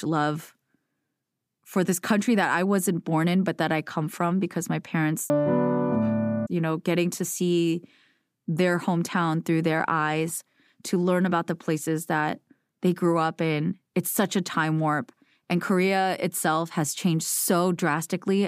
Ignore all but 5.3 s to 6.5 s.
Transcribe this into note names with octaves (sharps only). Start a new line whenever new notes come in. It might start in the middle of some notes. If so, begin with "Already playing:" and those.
Already playing: D3 D4
F#3 B3
A2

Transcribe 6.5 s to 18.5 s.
you know, getting to see their hometown through their eyes, to learn about the places that they grew up in. It's such a time warp. And Korea itself has changed so drastically